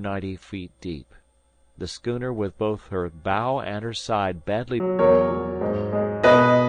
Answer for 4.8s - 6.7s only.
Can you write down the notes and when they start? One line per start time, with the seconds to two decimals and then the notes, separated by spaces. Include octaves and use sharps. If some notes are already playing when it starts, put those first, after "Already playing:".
Already playing: F#3
4.99 E2 A#4 C#5
5.30 F#3
5.61 G#2
5.93 G#3
6.24 B2 B4 D#5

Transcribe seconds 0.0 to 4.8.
ninety feet deep. The schooner with both her bow and her side badly